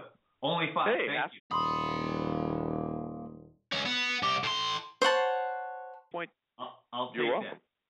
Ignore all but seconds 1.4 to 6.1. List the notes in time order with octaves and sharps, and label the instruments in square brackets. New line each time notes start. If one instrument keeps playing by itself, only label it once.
[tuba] D#1 [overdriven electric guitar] A#3 B5 [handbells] C6 D#6
[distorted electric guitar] C#2 C#4
B3
C2 G4
A2 C6
[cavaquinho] C5 C#5 F#5 A5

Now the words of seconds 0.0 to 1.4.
only five. Hey, Thank you.